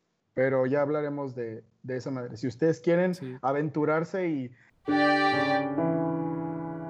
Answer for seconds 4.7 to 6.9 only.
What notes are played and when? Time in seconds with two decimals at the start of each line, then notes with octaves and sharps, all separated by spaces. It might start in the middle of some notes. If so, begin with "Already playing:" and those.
4.88 D3 D4 G4 D5 G5
5.32 C#3 C#4
5.78 E3 E4